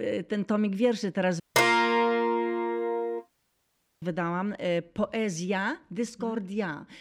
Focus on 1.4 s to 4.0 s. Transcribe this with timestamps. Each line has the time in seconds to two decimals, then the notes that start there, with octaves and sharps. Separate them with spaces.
1.56 A#3 F4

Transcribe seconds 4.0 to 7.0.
wydałam. Poezja, dyskordia,